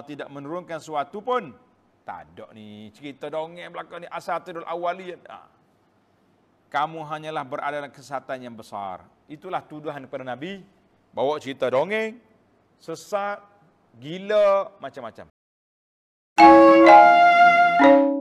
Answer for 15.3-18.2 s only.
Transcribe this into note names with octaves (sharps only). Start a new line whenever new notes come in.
E4 C#5 F5 G#5
E4 D#5 F5 G#5
C#4 D#4 C#5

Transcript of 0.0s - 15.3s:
tidak menurunkan sesuatu pun tak ada ni cerita dongeng belakang ni asatirul awaliyat ha kamu hanyalah berada dalam kesesatan yang besar. Itulah tuduhan kepada Nabi. Bawa cerita dongeng, sesat, gila, macam-macam